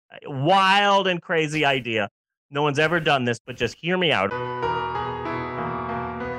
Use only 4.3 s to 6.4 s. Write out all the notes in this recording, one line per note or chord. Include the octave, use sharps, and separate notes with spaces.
B2 B4
E2 A#4
B2 G#4
B2 E4
E2 A#3
B2 A#3
B3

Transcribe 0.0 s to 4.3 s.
wild and crazy idea. No one's ever done this, but just hear me out.